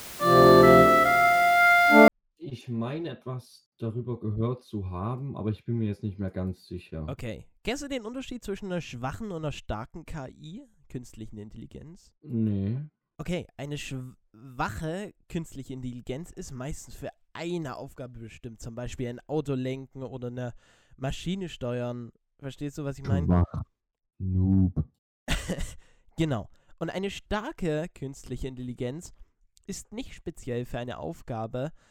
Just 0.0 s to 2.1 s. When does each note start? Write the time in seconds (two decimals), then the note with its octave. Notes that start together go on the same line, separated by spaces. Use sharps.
0.21 D2 C3 F3 D5
0.63 E5
1.05 F5
1.90 A3 D4